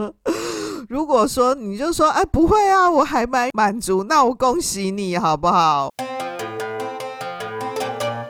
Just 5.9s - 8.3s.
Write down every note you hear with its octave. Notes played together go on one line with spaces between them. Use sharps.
C4
F3
A2
A2
C4
C4
F3
A2
C4
A4
A#2 G3 G4
A#2 D4 D5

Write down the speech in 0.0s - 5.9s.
如果说你就说，哎，不会啊，我还蛮满足，那我恭喜你好不好？